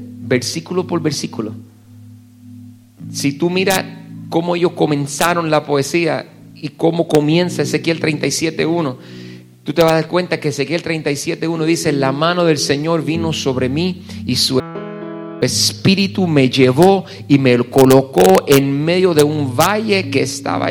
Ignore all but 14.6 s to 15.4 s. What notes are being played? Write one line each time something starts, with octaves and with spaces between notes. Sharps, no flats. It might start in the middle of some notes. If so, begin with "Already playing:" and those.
Already playing: E3
G#3
E4